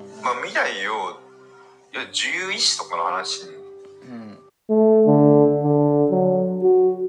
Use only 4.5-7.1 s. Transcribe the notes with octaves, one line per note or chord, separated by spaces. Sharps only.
A3
D3
D3
F#3
F#4